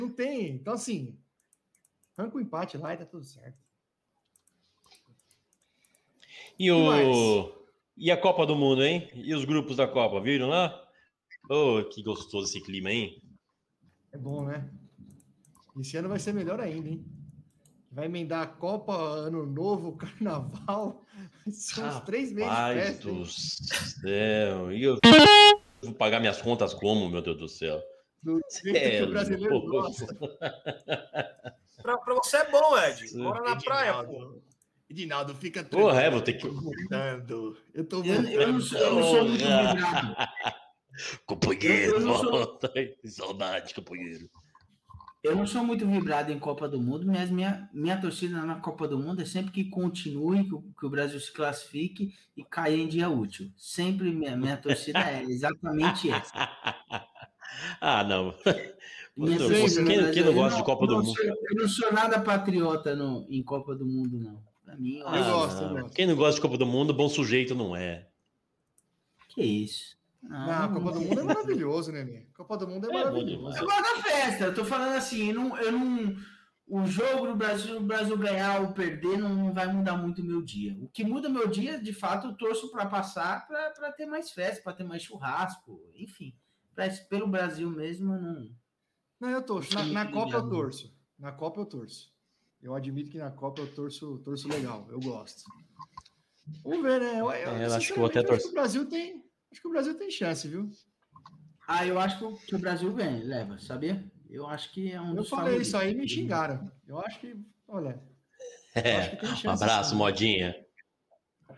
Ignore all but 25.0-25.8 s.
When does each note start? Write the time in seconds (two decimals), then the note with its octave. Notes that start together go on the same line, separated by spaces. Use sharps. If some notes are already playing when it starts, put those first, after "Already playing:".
25.05 A#3
25.12 D#4
25.19 D4
25.26 G#4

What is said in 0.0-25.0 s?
não tem. Então, assim, arranca o empate lá e tá tudo certo. E, o, e a Copa do Mundo, hein? E os grupos da Copa, viram lá? Oh, que gostoso esse clima, hein? É bom, né? Esse ano vai ser melhor ainda, hein? Vai emendar a Copa, Ano Novo, Carnaval. São uns três meses hein? do céu. E eu